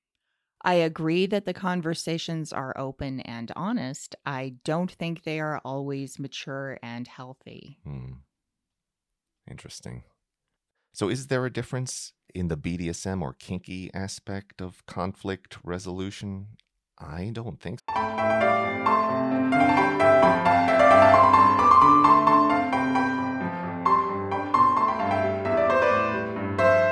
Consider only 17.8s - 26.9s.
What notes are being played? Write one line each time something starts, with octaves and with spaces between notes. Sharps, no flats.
A5
A3 G5 B5
A2 E5 G5
G5
G3 D5 F5
F2
A3 A5 C6
C3
C4
D3 F5
G5
A5
G3 G5 B5
F2 E5 G5
F3 G5 B5
F2 F5 A5
C4 E5 G5
D5 F5
G2 E5 G5
F5 A5
C4 C6
B5
G2 A5 C6
B3 B5 D6
C6
D3 B5 D6
A3 A5 C6
D3 A5 C6
C4 F5 A5
C3 G5 B5
B3 G5 B5
F2
F3
F2
G3 A5 C6
G2
D4 G5 B5
B2 A5 C6
A3 A5 C6
G5 B5
G2 F5 A5
E5 G5
G3
E2 E5
D5
B3 C5
B4 D5
A2
G3
G2
F3 C5 E5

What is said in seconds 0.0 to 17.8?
I agree that the conversations are open and honest. I don't think they are always mature and healthy. Hmm. Interesting. So, is there a difference in the BDSM or kinky aspect of conflict resolution? I don't think